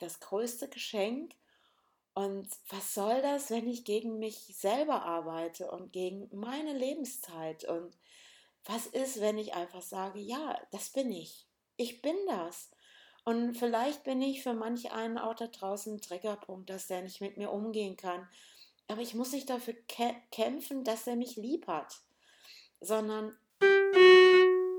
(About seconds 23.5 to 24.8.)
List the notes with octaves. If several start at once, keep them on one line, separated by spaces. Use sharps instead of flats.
G4
F#4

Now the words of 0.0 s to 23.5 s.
das größte Geschenk. Und was soll das, wenn ich gegen mich selber arbeite und gegen meine Lebenszeit? Und was ist, wenn ich einfach sage, ja, das bin ich. Ich bin das. Und vielleicht bin ich für manch einen auch da draußen ein Triggerpunkt, dass der nicht mit mir umgehen kann. Aber ich muss nicht dafür kämpfen, dass er mich lieb hat, sondern